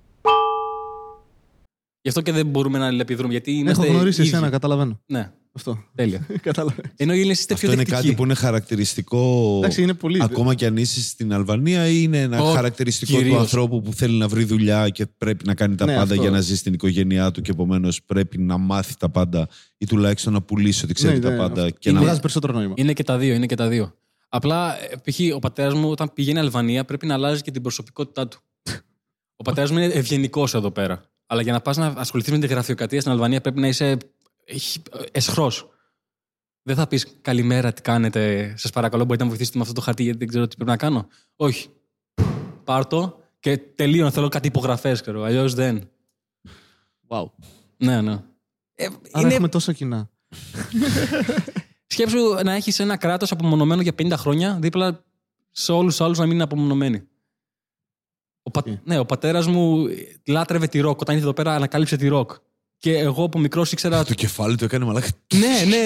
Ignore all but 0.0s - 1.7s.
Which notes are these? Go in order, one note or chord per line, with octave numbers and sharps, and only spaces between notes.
A4 G#5 B5 D6 E7 G7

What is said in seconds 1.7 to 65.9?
Γι' αυτό και δεν μπορούμε να αλληλεπιδρούμε. Γιατί είμαστε Έχω γνωρίσει ίδιοι. εσένα, καταλαβαίνω. Ναι, Αυτό. τέλεια. Καταλαβαίνω. Ενώ οι Έλληνες είστε Αυτό πιο είναι δεκτικοί. κάτι που είναι χαρακτηριστικό. Εντάξει, είναι πολύ. Ακόμα και αν είσαι στην Αλβανία, ή είναι ένα Ω, χαρακτηριστικό κυρίως. του ανθρώπου που θέλει να βρει δουλειά και πρέπει να κάνει τα Ναι, πάντα αυτό. για να ζει στην οικογένειά του και επομένως πρέπει να μάθει τα πάντα ή τουλάχιστον να πουλήσει ότι ξέρει Ναι, τα ναι, πάντα. αυτό. Και Είναι- να... Βγάζει περισσότερο νόημα. Είναι και τα δύο, είναι και τα δύο. Απλά, ε, π.χ. ο πατέρας μου, όταν πηγαίνει Αλβανία, πρέπει να αλλάζει και την προσωπικότητά του. Ο πατέρας μου είναι ευγενικός εδώ πέρα. Αλλά για να πας να ασχοληθείς με τη γραφειοκρατία στην Αλβανία, πρέπει να είσαι εσχρός. Δεν θα πεις καλημέρα, τι κάνετε. Σας παρακαλώ, μπορείτε να μου βοηθήσετε με αυτό το χαρτί, γιατί δεν ξέρω τι πρέπει να κάνω. Όχι. Πάρ το και τελείω. Θέλω κάτι υπογραφές, ξέρω. Αλλιώς δεν. Wow. Ναι, ναι. Ε, Άρα είναι έχουμε τόσα κοινά. Σκέψου να έχεις ένα κράτος απομονωμένο για 50 χρόνια, δίπλα σε όλους τους άλλους να μην είναι απομονωμένοι. Ο, πα... Τι; ναι, ο πατέρας μου λάτρευε τη ροκ. Όταν ήρθε εδώ πέρα, ανακάλυψε τη ροκ. Και εγώ από μικρός ήξερα. Το κεφάλι του έκανε μαλάκα. ναι, ναι, ναι.